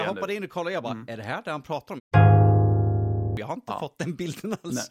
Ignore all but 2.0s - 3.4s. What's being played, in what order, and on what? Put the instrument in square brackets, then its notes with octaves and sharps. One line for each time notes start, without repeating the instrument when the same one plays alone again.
[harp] D#1 G#2 G#4 F5 G#6 D#7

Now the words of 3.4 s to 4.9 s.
Jag har inte Ja. fått den bilden alls.